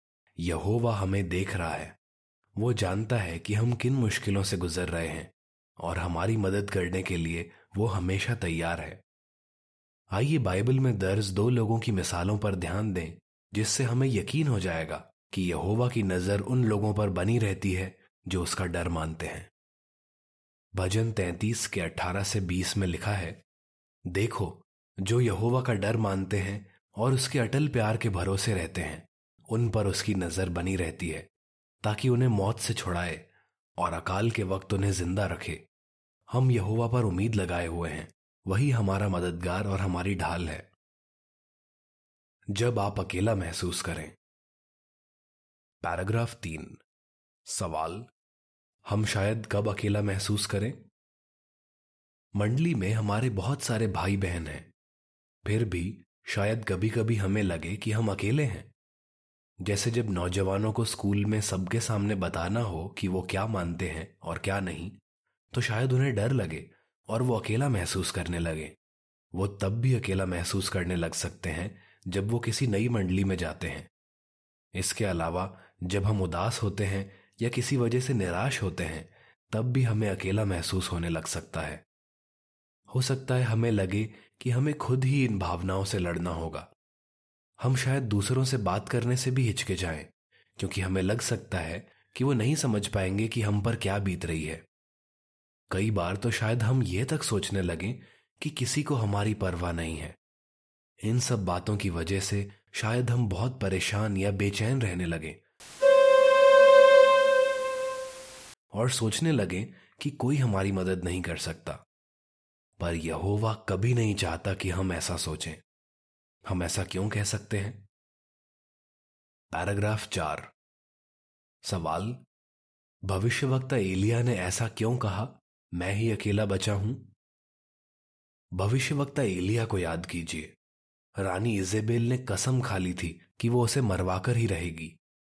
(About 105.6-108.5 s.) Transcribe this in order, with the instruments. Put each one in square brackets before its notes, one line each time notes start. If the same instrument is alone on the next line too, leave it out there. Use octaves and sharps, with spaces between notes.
[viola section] C5 [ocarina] C#5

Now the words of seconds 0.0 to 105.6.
यहोवा हमें देख रहा है। वो जानता है कि हम किन मुश्किलों से गुजर रहे हैं और हमारी मदद करने के लिए वो हमेशा तैयार है। आइए बाइबल में दर्ज दो लोगों की मिसालों पर ध्यान दें, जिससे हमें यकीन हो जाएगा कि यहोवा की नज़र उन लोगों पर बनी रहती है जो उसका डर मानते हैं। भजन 33 के 18 से 20 में लिखा है, देखो जो यहोवा का डर मानते हैं और उसके अटल प्यार के भरोसे रहते हैं, उन पर उसकी नज़र बनी रहती है, ताकि उन्हें मौत से छुड़ाए और अकाल के वक्त उन्हें ज़िंदा रखे। हम यहोवा पर उम्मीद लगाए हुए हैं, वही हमारा मददगार और हमारी ढाल है। जब आप अकेला महसूस करें। पैराग्राफ तीन। सवाल, हम शायद कब अकेला महसूस करें? मंडली में हमारे बहुत सारे भाई बहन हैं। फिर भी शायद कभी कभी हमें लगे कि हम अकेले हैं। जैसे जब नौजवानों को स्कूल में सबके सामने बताना हो कि वो क्या मानते हैं और क्या नहीं तो शायद उन्हें डर लगे और वो अकेला महसूस करने लगे। वो तब भी अकेला महसूस करने लग सकते हैं जब वो किसी नई मंडली में जाते हैं। इसके अलावा जब हम उदास होते हैं या किसी वजह से निराश होते हैं, तब भी हमें अकेला महसूस होने लग सकता है। हो सकता है हमें लगे कि हमें खुद ही इन भावनाओं से लड़ना होगा। हम शायद दूसरों से बात करने से भी हिचके जाएँ, क्योंकि हमें लग सकता है कि वो नहीं समझ पाएँगे कि हम पर क्या बीत रही है। कई बार तो शायद हम ये तक सोचने लगे कि किसी को हमारी परवाह नहीं है। इन सब बातों की वजह से शायद हम बहुत परेशान या बेचैन रहने लगे